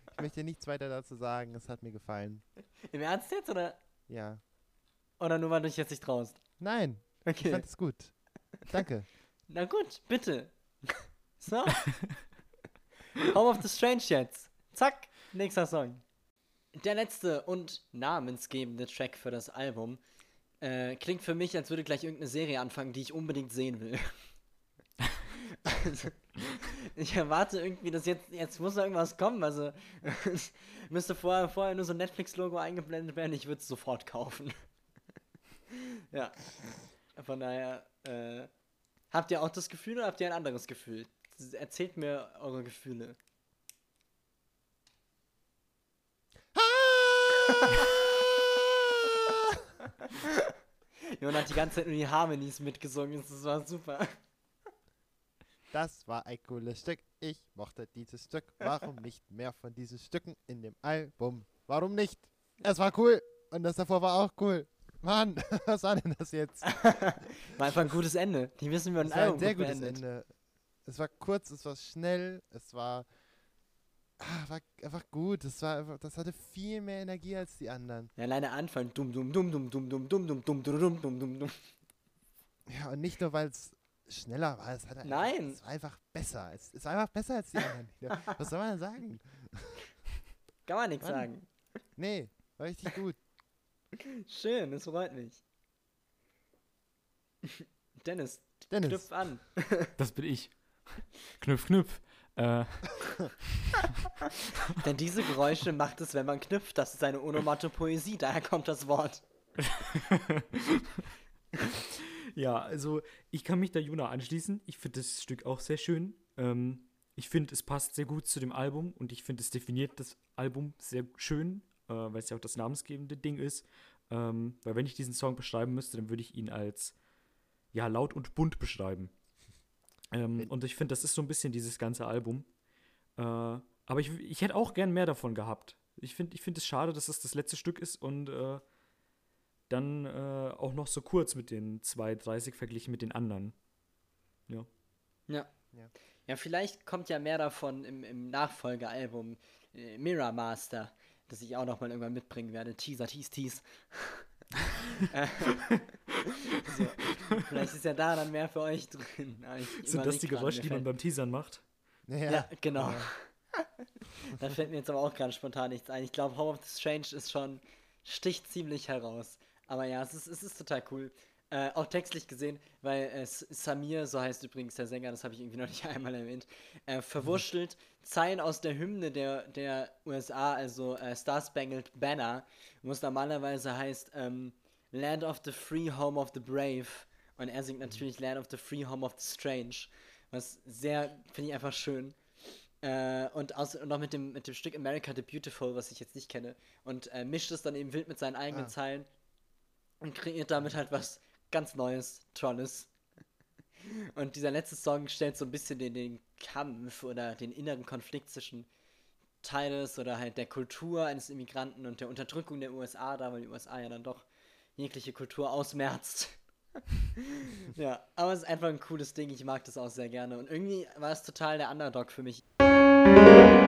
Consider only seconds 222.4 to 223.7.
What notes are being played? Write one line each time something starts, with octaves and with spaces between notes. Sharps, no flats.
C#4
G3
G#3
A#3
B3